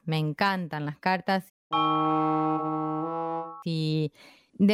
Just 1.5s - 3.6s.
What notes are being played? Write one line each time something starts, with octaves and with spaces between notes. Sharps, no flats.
D#3 G#5 C#6 E6
D#3
E3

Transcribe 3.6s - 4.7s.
y de